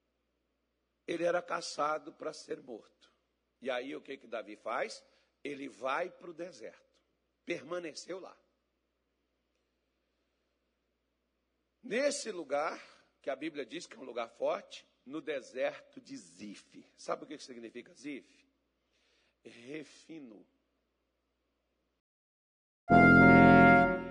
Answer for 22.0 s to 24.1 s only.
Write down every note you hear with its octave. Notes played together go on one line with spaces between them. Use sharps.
F1 E2 F5
F#3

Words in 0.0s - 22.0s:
Ele era caçado para ser morto. E aí o que que Davi faz? Ele vai para o deserto. Permaneceu lá. Nesse lugar, que a Bíblia diz que é um lugar forte, no deserto de Zif. Sabe o que significa Zif? Refino.